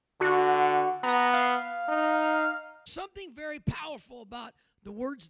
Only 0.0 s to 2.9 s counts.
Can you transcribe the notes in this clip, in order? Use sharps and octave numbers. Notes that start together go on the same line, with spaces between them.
D3 F#4
B3 A#5
F5
D#4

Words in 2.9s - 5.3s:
something very powerful about the words